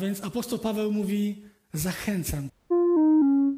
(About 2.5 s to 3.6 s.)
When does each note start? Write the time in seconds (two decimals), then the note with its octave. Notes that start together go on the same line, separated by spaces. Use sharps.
2.70 F4
2.96 D#4
3.22 C#4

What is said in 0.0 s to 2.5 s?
więc apostoł Paweł mówi: Zachęcam